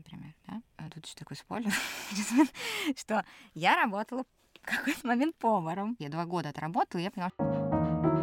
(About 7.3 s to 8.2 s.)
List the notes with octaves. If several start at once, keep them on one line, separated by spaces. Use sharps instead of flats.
G#2 D#3 A#3 C#4
E2 D#3 A#3 D#4
D#3 F#3 E4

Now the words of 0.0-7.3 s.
например. Да? А тут еще такой спойлер, что я работала в какой-то момент поваром. Я два года отработала, я поняла,